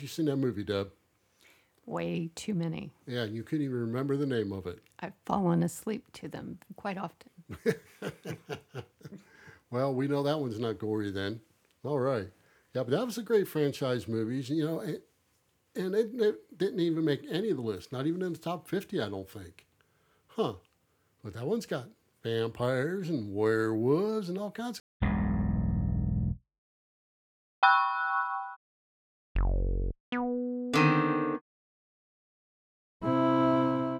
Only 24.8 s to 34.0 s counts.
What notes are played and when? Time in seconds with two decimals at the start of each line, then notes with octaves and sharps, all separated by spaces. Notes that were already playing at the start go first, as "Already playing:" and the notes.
25.02 E1 B1 G2 G#3
27.63 G5 B5 C#6 E6 F#6
29.35 F#1
30.12 B3
30.73 D3 D#3 C4
33.03 C3 E4